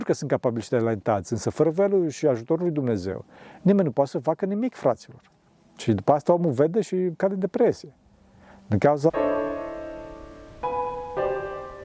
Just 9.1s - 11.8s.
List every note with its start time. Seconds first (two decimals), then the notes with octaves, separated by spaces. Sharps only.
9.13 D4 E4 A4 C5 C#5 D#5
10.63 B4 G#5
11.17 G4 C5 D5